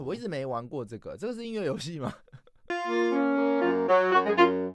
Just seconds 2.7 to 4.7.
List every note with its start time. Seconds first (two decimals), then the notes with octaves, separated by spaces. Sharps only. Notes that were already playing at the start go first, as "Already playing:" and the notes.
Already playing: F4
2.87 A#3
3.11 C#4
3.36 A#3
3.62 F#2 F4
3.88 F#3
4.12 F#2 F#4
4.25 G#3 G#4
4.37 F#2 F4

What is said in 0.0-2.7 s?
我一直没玩过这个，这个是音乐游戏吗？